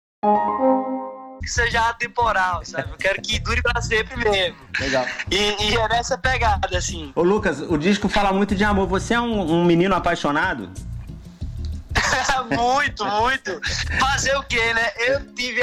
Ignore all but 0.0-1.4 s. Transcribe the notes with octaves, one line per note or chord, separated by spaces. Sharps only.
G#3 G#5
A#5
C6
C4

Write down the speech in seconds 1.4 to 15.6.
que seja atemporal, sabe? Eu quero que dure pra sempre mesmo. Legal. E, e é nessa pegada, assim. Ô Lucas, o disco fala muito de amor. Você é um, um menino apaixonado? muito, muito. Fazer o quê, né? Eu tive